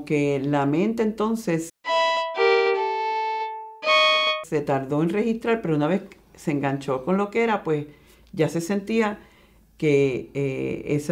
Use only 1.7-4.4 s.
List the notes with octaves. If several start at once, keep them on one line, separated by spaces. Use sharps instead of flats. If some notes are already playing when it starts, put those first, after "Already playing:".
E5 B5
G4 A#4
A4
D#5 C#6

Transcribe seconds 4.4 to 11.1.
se tardó en registrar, pero una vez se enganchó con lo que era, pues ya se sentía que eh, eso